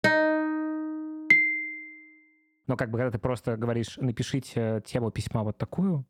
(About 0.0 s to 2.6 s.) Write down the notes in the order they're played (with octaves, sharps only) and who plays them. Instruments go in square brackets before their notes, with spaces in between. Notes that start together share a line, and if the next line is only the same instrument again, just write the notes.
[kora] D#4
[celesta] C7